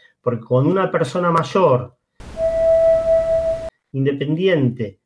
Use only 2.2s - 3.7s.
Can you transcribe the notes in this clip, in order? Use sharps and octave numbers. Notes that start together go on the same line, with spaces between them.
E5